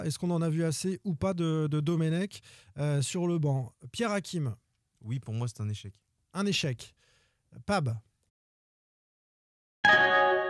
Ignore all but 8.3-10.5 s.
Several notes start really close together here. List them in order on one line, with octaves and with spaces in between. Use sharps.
G#5 D#5 F#4 C#5